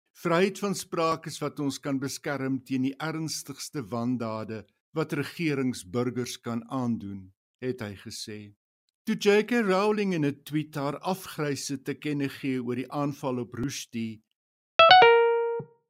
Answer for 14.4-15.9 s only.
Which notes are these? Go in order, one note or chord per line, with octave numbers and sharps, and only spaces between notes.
E5
F#5
A#4